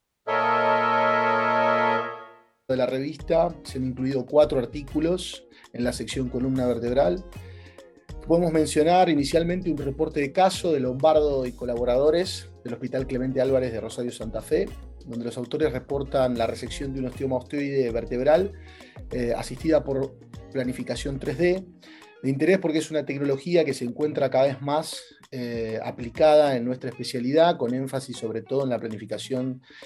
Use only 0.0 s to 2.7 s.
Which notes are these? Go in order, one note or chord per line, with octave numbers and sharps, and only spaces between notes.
A#2 A4 A#4 C#5 D#5 E5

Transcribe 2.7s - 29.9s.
de la revista se han incluido cuatro artículos en la sección columna vertebral. Podemos mencionar inicialmente un reporte de caso de Lombardo y colaboradores del Hospital Clemente Álvarez de Rosario Santa Fe, donde los autores reportan la resección de un osteoma osteoide vertebral eh, asistida por planificación 3D De interés porque es una tecnología que se encuentra cada vez más eh, aplicada en nuestra especialidad, con énfasis sobre todo en la planificación